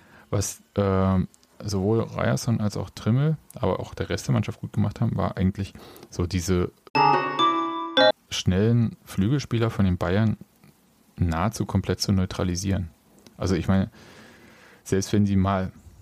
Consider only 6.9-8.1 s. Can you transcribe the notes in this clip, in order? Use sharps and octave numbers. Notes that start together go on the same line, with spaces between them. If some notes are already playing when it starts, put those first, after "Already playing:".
D3 G#4 A5 A#5
F#4 C5
E4 D6
B2 C#4 C5 D#5